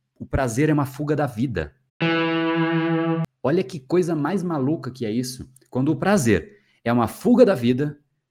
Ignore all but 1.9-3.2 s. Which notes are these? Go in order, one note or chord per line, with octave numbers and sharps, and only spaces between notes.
E3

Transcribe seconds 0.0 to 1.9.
o prazer é uma fuga da vida.